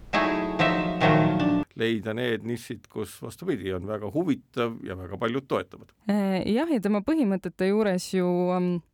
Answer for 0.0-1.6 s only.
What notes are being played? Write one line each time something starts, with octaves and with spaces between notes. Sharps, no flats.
F#3 A3 D#4 E4 G#4
F3 F#3 D#4 E5
A#2 D#3 F3 F#3 A3 A#3
D4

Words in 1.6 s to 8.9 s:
leida need nišid, kus vastupidi, on väga huvitav ja väga paljud toetavad. Jah, ja tema põhimõtete juures ju um